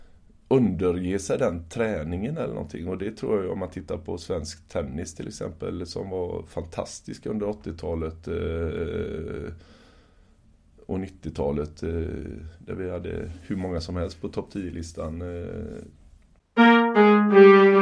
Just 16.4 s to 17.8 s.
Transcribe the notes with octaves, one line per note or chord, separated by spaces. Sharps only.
A#3 A#4
G#3 G#4
G3 G4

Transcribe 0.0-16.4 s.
underge sig den träningen eller någonting. Och det tror jag om man tittar på svensk tennis till exempel som var fantastisk under 80-talet eh, och 90-talet eh, där vi hade hur många som helst på topp 10-listan. Eh,